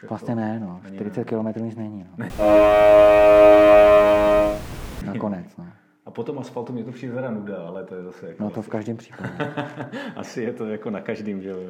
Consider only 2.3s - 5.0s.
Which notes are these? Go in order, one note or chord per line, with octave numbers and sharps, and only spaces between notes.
G#2 D#5